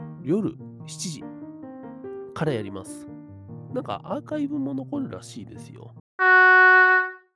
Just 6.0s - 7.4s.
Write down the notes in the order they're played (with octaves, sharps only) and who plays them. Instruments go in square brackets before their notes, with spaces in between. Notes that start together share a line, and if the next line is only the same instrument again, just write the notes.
[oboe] F#4